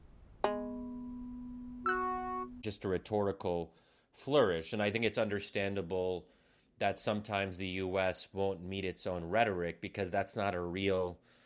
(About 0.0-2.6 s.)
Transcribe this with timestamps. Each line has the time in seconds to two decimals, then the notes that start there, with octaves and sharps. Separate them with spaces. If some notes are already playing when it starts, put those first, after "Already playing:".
0.44 G#3 B3
1.86 F#4 E6 F#6